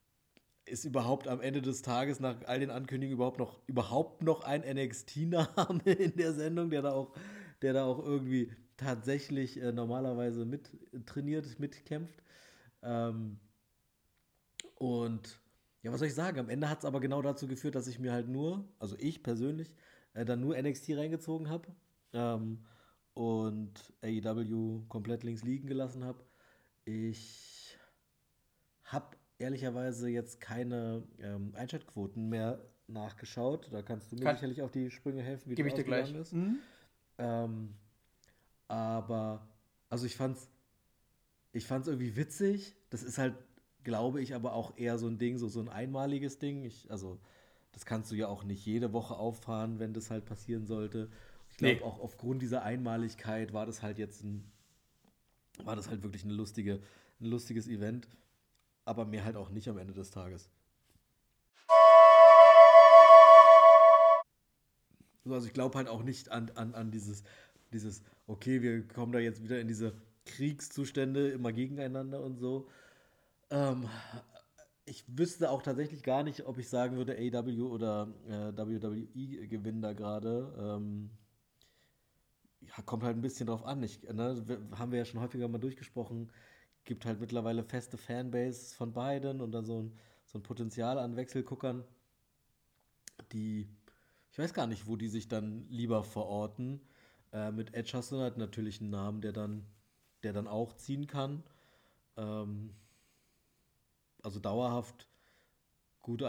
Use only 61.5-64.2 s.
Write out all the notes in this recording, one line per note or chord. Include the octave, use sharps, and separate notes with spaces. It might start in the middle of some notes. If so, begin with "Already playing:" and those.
D5 E5 B5 C#6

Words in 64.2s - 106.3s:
Also ich glaube halt auch nicht an, an, an dieses, dieses, okay, wir kommen da jetzt wieder in diese Kriegszustände immer gegeneinander und so. Ähm, ich wüsste auch tatsächlich gar nicht, ob ich sagen würde, AW oder äh, WWE gewinnen da gerade. Ähm, ja, kommt halt ein bisschen drauf an. Ich, ne, haben wir ja schon häufiger mal durchgesprochen. Gibt halt mittlerweile feste Fanbase von beiden und dann so ein, so ein Potenzial an Wechselguckern, die, ich weiß gar nicht, wo die sich dann lieber verorten. Äh, mit Edge hast du halt natürlich einen Namen, der dann, der dann auch ziehen kann. Ähm, also dauerhaft gute